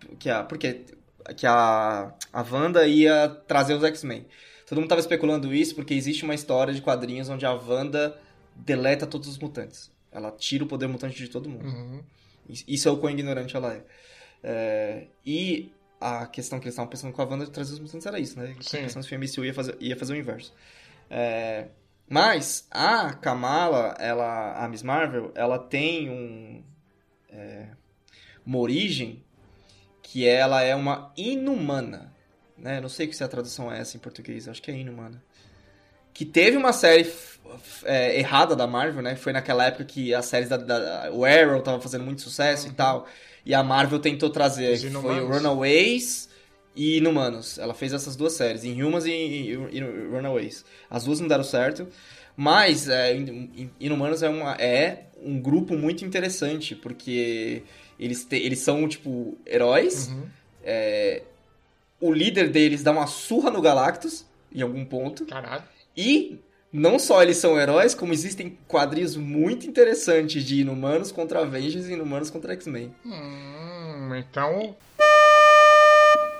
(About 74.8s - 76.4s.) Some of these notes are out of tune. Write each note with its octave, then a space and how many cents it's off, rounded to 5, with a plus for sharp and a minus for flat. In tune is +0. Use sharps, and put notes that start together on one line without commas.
D5 +45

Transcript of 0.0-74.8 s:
Que a porque que a, a Wanda ia trazer os X-Men. Todo mundo tava especulando isso porque existe uma história de quadrinhos onde a Wanda deleta todos os mutantes. Ela tira o poder mutante de todo mundo. Uhum. Isso é o quão ignorante ela é. É, E a questão que eles estavam pensando com a Wanda de trazer os mutantes era isso, né? Sim. A questão se o MCU ia fazer, ia fazer o inverso. É, Mas a Kamala, ela, a Miss Marvel, ela tem um, é, uma origem que ela é uma inumana. Né? Não sei se a tradução é essa em português, acho que é inumana. Que teve uma série é, errada da Marvel, né? Foi naquela época que as séries da, da- o Arrow tava fazendo muito sucesso e tal. E a Marvel tentou trazer. Foi Runaways e Inumanos. Ela fez essas duas séries, Inhumans e, e, e Runaways. As duas não deram certo. Mas é, In- In- Inumanos é, uma, é um grupo muito interessante, porque eles, te- eles são, tipo, heróis. Uhum. É, o líder deles dá uma surra no Galactus, em algum ponto. Caralho. E não só eles são heróis, como existem quadrinhos muito interessantes de Inumanos contra Avengers e Inumanos contra X-Men. Hum, então.